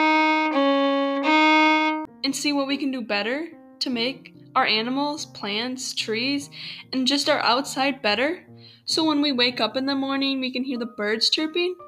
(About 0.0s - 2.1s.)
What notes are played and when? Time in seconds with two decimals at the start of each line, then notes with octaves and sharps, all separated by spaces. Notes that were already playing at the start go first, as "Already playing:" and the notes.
Already playing: D#4
0.54 C#4
1.23 D#4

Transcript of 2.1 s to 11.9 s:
and see what we can do better to make our animals, plants, trees, and just our outside better? So when we wake up in the morning, we can hear the birds chirping?